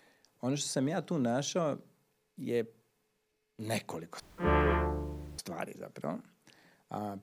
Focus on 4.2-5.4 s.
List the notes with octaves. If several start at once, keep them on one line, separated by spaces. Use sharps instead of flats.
D2 D3 F3